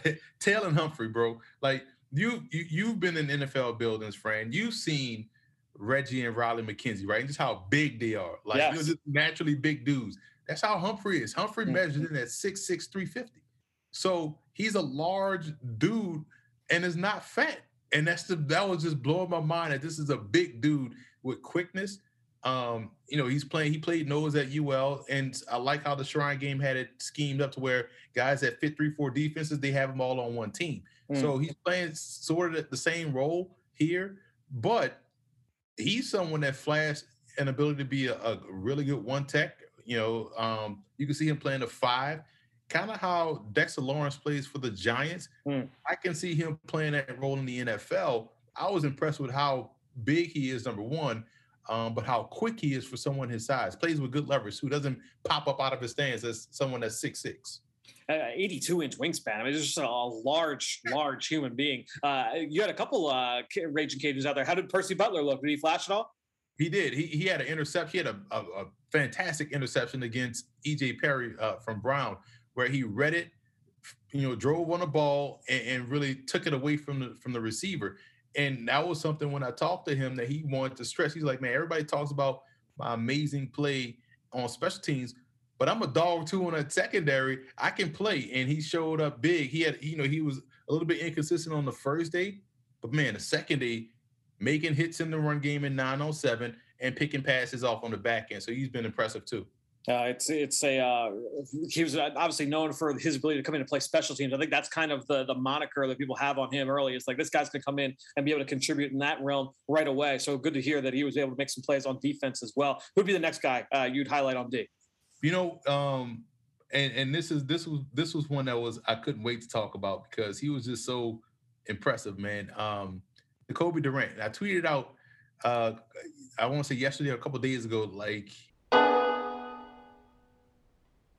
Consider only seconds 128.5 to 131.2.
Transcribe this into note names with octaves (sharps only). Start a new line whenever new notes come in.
B3 D4 G#4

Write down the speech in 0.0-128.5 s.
Tayland Humphrey, bro. Like you, you you've been in NFL buildings, friend. You've seen Reggie and Riley McKenzie, right? And just how big they are. Like yes. just naturally big dudes. That's how Humphrey is. Humphrey mm-hmm. measured in at 6'6, 350. So he's a large dude and is not fat. And that's the that was just blowing my mind that this is a big dude with quickness. Um, you know, he's playing, he played nose at UL, and I like how the Shrine game had it schemed up to where guys that fit three, four defenses, they have them all on one team. Mm. So he's playing sort of the same role here, but he's someone that flashed an ability to be a, a really good one tech. You know, um, you can see him playing a five, kind of how Dexter Lawrence plays for the Giants. Mm. I can see him playing that role in the NFL. I was impressed with how big he is, number one, um, but how quick he is for someone his size. Plays with good leverage, who doesn't pop up out of his stance as someone that's six six. Uh, 82 inch wingspan. I mean, it's just a large, large human being. Uh, you had a couple uh, Ragin' Cajuns out there. How did Percy Butler look? Did he flash at all? He did. He, he had an intercept. He had a, a, a fantastic interception against EJ Perry uh, from Brown, where he read it, you know, drove on the ball and, and, really took it away from the from the receiver. And that was something when I talked to him that he wanted to stress. He's like, man, everybody talks about my amazing play on special teams, but I'm a dog too on a secondary. I can play, and he showed up big. He had, you know, he was a little bit inconsistent on the first day, but man, the second day, making hits in the run game in 907 and picking passes off on the back end. So he's been impressive too. Uh, it's it's a uh, he was obviously known for his ability to come in and play special teams. I think that's kind of the the moniker that people have on him early. It's like this guy's going to come in and be able to contribute in that realm right away. So good to hear that he was able to make some plays on defense as well. Who'd be the next guy uh, you'd highlight on D? You know, um, and and this is this was this was one that was I couldn't wait to talk about because he was just so impressive, man. Um, Cobie Durant. I tweeted out uh, I want to say yesterday or a couple days ago, like